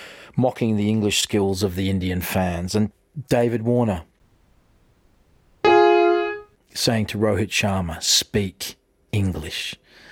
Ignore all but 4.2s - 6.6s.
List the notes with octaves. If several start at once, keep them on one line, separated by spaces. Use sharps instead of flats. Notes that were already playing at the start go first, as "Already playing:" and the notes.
F4 G#4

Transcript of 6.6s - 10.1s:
saying to Rohit Sharma, speak English.